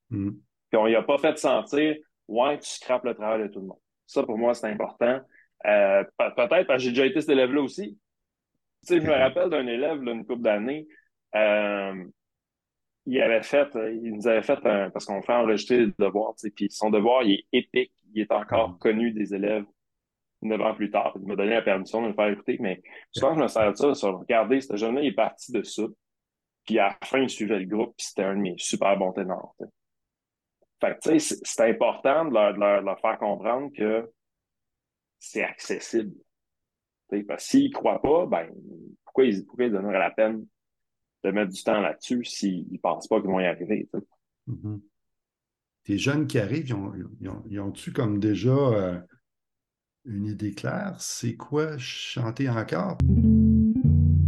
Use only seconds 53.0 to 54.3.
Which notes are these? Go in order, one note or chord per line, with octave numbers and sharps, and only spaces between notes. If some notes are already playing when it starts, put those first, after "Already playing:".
Already playing: E2 C3
G3
A#3
A3
C4
F2 D3 A#3